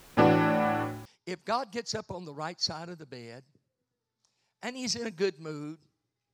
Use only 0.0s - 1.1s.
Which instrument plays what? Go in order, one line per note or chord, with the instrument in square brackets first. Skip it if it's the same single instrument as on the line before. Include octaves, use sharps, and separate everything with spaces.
[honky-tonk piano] A2 E3 D4 F#4